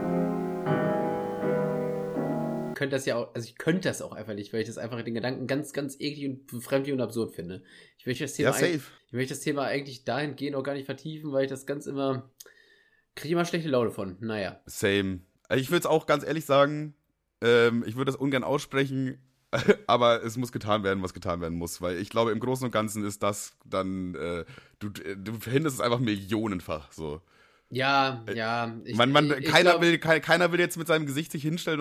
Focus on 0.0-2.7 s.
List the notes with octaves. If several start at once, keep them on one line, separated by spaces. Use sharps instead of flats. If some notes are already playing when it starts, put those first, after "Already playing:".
Already playing: F3 G#3 C4 D#4 F#4
A2 E3 G3 B3 D#4
D#3 G3 B3
D#3 F#3 A#3 C#4 E4